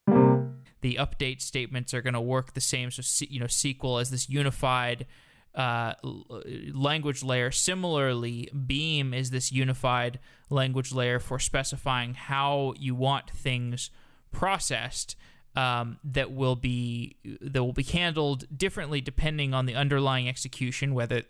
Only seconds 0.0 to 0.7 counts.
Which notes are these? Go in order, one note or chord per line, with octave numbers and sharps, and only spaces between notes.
C3 G3 A#3